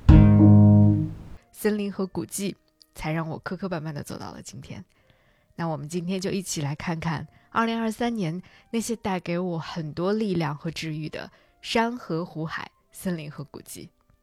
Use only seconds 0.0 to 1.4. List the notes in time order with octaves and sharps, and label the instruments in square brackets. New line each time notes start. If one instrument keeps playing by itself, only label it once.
[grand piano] G#2 [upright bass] D#3
[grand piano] G#2